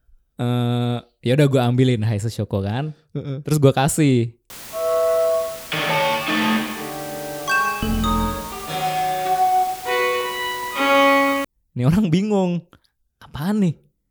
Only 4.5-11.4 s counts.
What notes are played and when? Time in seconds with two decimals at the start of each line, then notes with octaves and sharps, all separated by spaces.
4.73 B4 E5 C#6 E6
5.73 D3 D#3
5.89 C#5 A5
6.29 A3 D#4
6.75 D3 D#3 G4
7.48 G#3 G5 G#5 C#6 G6 E7
7.82 E1 A#1 A3 A4
8.04 D#4 A#4 C#5 D#6
8.51 G4
8.67 D#3 F#3 C4
9.25 F#4
9.85 F#4 B4
10.22 B5
10.72 C#4 D#6